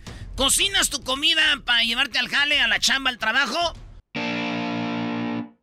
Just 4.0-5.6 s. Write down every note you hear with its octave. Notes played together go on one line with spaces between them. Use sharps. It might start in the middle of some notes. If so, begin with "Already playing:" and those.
A#3 D4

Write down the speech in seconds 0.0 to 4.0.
¿Cocinas tu comida para llevarte al jale, a la chamba, al trabajo?